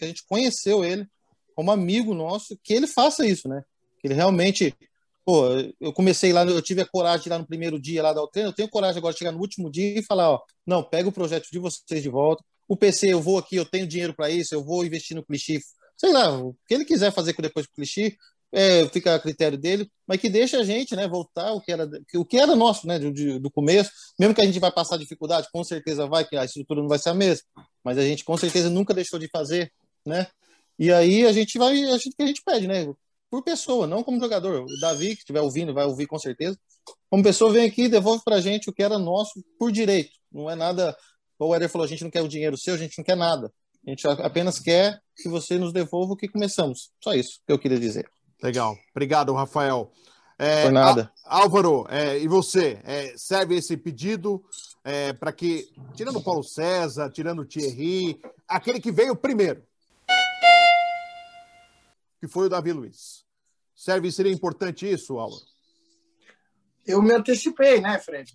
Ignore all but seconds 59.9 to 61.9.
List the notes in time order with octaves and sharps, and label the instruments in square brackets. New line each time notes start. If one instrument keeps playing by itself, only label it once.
[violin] F#5
F5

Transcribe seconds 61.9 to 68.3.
que foi o Davi Luiz. Serve, seria importante isso, Álvaro? Eu me antecipei, né, Fred?